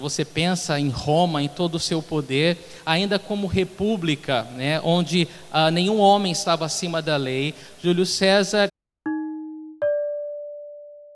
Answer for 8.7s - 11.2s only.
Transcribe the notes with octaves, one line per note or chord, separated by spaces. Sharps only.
D#4
D5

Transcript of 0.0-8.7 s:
você pensa em Roma, em todo o seu poder, ainda como república, né? Onde uh, nenhum homem estava acima da lei, Júlio César